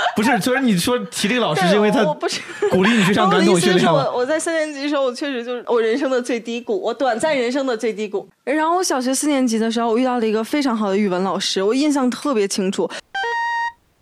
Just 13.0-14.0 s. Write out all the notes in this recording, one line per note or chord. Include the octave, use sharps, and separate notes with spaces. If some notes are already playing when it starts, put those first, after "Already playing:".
G5
A#4
A#5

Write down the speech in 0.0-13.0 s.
不是，虽然你说提这个老师是因为他我不是鼓励你去上 感统我的意思是训练我我在三年级的时候，我确实就是我人生的最低谷，我短暂人生的最低谷。然后我小学四年级的时候，我遇到了一个非常好的语文老师，我印象特别清楚。